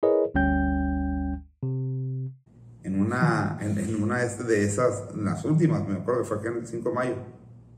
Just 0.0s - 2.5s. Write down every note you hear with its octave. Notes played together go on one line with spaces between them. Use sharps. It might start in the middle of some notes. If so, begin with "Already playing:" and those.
E4 G#4 A#4 B4 C#5 D#5
G1 D2 G3 C#4 G5 G6
C3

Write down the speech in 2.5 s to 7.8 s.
en una, en, una este, de esas, en las últimas, me acuerdo que fue aquí en el 5 de mayo,